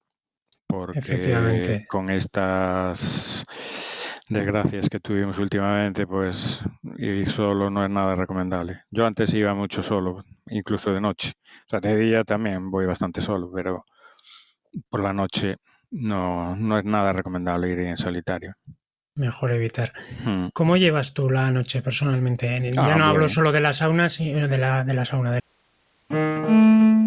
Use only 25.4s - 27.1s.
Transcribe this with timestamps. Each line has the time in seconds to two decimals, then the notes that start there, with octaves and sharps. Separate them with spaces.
26.11 D#3
26.46 A3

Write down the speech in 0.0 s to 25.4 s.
Porque Efectivamente. con estas desgracias que tuvimos últimamente, pues ir solo no es nada recomendable. Yo antes iba mucho solo, incluso de noche. O sea, de día también voy bastante solo, pero por la noche no, no es nada recomendable ir en solitario. Mejor evitar. Hmm. ¿Cómo llevas tú la noche personalmente? En- Ah, Ya no hablo solo de la sauna, de la, de la sauna, de